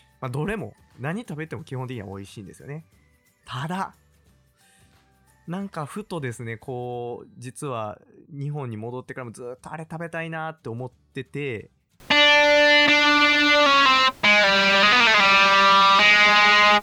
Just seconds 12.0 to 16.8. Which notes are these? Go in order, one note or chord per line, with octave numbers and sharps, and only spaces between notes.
D4
D4
C#4
C4
G#3
G3
G#3
B3
A#3
A3
G#3
G3
G#3